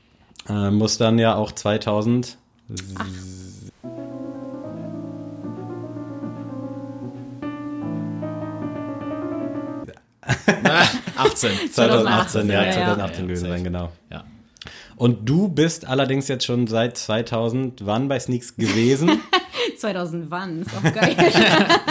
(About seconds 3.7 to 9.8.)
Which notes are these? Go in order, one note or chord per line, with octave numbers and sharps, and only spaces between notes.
B2 E4
C#4
C4
C#4
C4
C#4
D4
A2 E3 D#4
E4
D#4
D4
C#4
A#2 F3 D4
F#4
F4
D#4
D4
C#4
A#2 F3 D4
C#4
C4
C#4
B2
D4
A2 E3
D#4
D#4
B2 D4
D4
C#4
D4
D#4
F4
E4
B2 C#4
D4
D#4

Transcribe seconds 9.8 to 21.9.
18. 2018, ja, ja, ja. 2018 Ja, gewesen sein, genau. Ja. Und du bist allerdings jetzt schon seit 2000 wann bei Sneaks gewesen? 2000 wann? Ist auch geil.